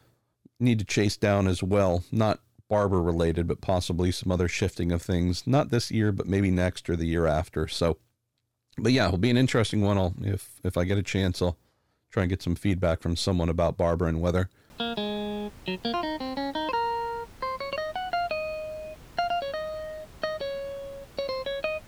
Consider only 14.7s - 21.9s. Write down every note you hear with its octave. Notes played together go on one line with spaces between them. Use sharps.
A#3
G#3
F#3
A#3
F4
D#4
C4
C#4
D#4
C5
A#4
C5
C#5
C#5
D#5
F#5
F5
D#5
F5
F5
C#5
D#5
D#5
C#5
C#5
C5
C#5
D#5